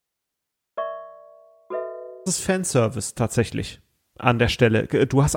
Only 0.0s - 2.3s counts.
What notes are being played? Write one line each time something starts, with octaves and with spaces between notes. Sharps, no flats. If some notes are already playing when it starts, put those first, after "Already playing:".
A#4 D5 E5 C#6
F#4 A4 B4 D#5 E5